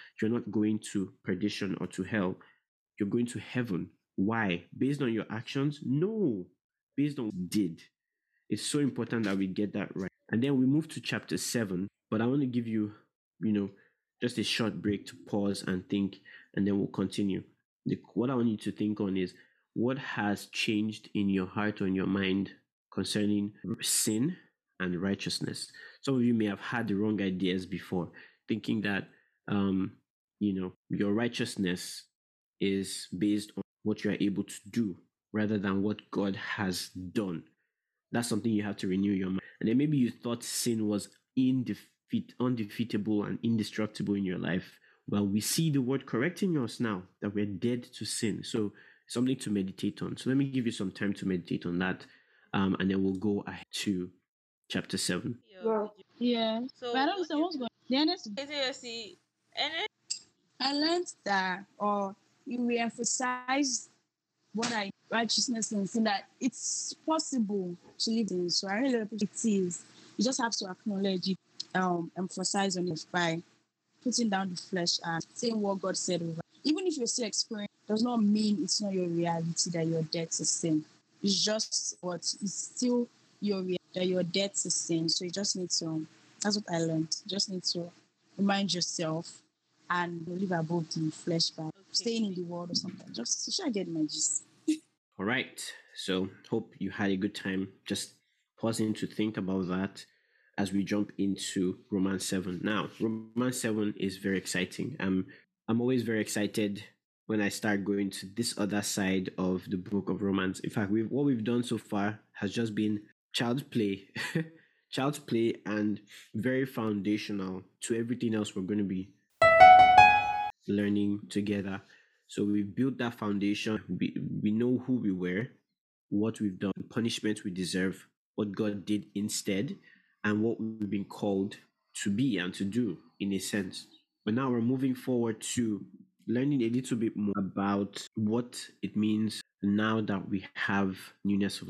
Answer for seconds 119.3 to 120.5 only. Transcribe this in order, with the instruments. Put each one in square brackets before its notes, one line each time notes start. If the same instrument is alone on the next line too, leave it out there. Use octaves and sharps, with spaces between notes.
[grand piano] E5
F#5
F#5
G#5